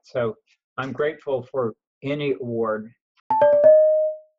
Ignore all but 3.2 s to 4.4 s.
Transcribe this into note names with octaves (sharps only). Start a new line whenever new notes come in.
A5
D5
D5
D#5